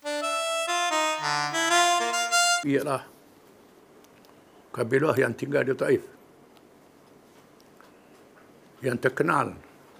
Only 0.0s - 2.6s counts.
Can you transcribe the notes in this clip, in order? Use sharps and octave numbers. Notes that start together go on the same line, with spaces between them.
D4
E5
F4
D#4
D3
E4
F4
A#3
F5
F5